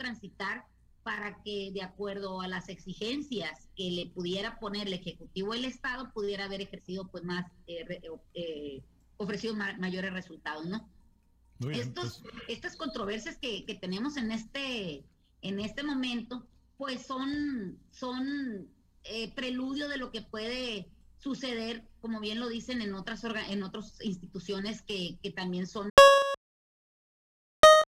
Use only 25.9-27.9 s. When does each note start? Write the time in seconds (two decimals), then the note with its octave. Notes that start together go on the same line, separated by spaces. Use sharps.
25.98 C#5
27.63 D#5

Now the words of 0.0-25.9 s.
transitar para que de acuerdo a las exigencias que le pudiera poner el Ejecutivo el Estado, pudiera haber ejercido pues más, eh, ofrecido mayores resultados, ¿no? Estos, pues. Estas controversias que, que, tenemos en este, en este momento, pues son, son eh, preludio de lo que puede suceder, como bien lo dicen en otras, en otras instituciones que, que también son